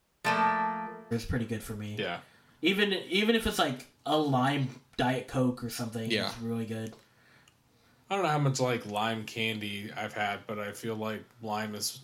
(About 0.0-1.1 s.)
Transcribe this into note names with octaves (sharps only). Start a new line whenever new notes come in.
F3 A3 A#3